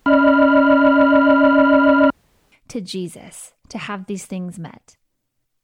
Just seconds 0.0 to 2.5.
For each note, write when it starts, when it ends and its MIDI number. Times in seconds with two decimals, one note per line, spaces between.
0.06 2.10 61
0.06 2.10 74
0.06 2.10 75
0.06 2.10 83
0.06 2.10 89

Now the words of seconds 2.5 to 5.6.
to Jesus to have these things met?